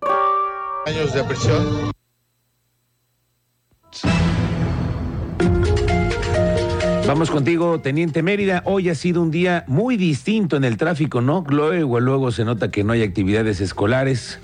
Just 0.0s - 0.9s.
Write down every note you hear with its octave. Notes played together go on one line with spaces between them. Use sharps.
G4 A#4 C#5 D5